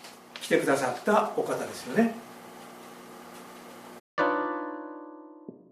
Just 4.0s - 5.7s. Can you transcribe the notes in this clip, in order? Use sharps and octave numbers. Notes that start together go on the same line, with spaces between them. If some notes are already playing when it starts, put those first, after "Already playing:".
D4 D#4 F4 B4 C#5 D5